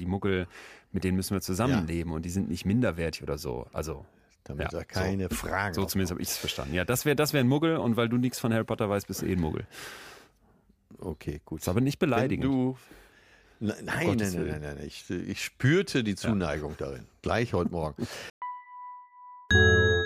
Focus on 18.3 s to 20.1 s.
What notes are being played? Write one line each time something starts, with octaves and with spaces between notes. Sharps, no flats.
B5
F2 G#2 F#4 A4 G#6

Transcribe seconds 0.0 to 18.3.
die Muggel, mit denen müssen wir zusammenleben ja. und die sind nicht minderwertig oder so. Also damit ja, da keine so, Fragen. So zumindest habe ich es verstanden. Ja, das wäre das wäre ein Muggel und weil du nichts von Harry Potter weißt, bist du eh ein Muggel. Okay, gut. Das aber nicht beleidigend. Wenn du Nein, nein, nein, nein, nein, nein. Ich, ich spürte die Zuneigung ja. darin. Gleich heute Morgen.